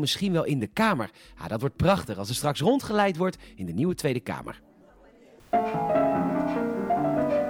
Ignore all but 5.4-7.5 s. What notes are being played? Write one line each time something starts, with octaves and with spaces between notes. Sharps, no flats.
A3 F5
E3
D#5
C#3 E5
F2
D4
A#3
G3
F5
D3
E5
B3 D#5
D5